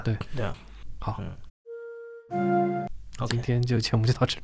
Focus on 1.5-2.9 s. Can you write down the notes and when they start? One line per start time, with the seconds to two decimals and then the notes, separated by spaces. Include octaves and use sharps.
1.66 A#4
2.31 C#3 G3 A3 F4 F5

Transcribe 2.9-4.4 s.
好，今天就节目就到这里。